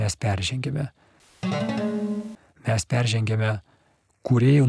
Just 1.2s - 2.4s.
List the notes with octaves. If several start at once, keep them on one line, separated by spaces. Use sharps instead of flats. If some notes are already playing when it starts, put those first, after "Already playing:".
F#3
D3
A3
C#4
G#3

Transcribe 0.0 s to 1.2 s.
mes peržengėme